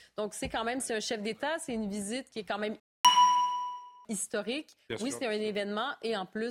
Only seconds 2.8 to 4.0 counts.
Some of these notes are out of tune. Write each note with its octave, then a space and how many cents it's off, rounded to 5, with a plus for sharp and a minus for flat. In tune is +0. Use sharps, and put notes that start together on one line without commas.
B5 +0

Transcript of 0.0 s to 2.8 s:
Donc c'est quand même c'est un chef d'État, c'est une visite qui est quand même